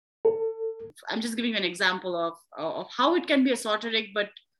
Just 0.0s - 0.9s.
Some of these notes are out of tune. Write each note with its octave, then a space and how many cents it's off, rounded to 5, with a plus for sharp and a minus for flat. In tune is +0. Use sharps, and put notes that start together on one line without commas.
A4 +30